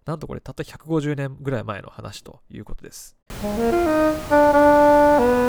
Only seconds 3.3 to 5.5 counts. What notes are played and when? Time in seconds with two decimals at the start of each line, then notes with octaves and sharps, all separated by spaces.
3.42 G#3
3.57 A#3
3.72 F4
3.86 D#4
4.31 D4
4.53 D4
5.19 B3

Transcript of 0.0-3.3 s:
なんとこれたった150年ぐらい前の話ということです。